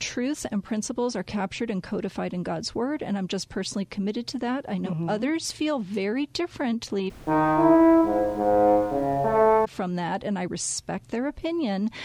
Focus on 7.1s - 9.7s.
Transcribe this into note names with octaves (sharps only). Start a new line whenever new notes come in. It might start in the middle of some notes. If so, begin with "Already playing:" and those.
D#3
E4
G#2
G#2
C#3
A3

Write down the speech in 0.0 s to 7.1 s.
truth and principles are captured and codified in God's word, and I'm just personally committed to that. I know Mm-hmm. others feel very differently